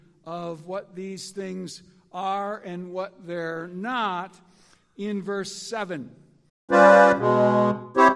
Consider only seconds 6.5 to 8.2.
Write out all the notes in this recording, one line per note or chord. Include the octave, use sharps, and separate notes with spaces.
G3 C#4 F4 B4 C5 D5
B2 G#3
C4 E4 G4 C5 C#5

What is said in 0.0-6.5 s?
of what these things are and what they're not in verse 7.